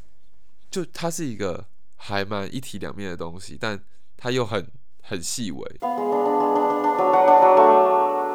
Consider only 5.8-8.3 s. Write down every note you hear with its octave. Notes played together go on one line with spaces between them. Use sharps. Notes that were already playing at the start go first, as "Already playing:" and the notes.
B3 F5
G#3
D4
D4
G#3
D4
D4
D4
F#3
F#3 F#5
D4
F#3
A3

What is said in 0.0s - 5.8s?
就它是一个。还蛮一体两面的东西，但它又很很细微。